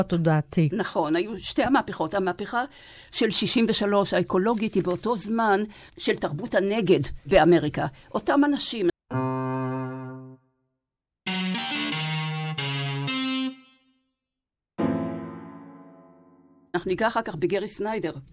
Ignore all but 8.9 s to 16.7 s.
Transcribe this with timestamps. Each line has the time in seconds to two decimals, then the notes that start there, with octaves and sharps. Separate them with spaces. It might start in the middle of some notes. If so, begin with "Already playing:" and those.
9.11 C3
11.27 F#3
11.54 A#3 G5
11.71 A3 D4
11.92 D#3
12.58 C#3
13.07 C4
14.78 F#2 A2 E3 F3 C4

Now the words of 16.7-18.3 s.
אנחנו ניגע אחר כך בגרי סניידר,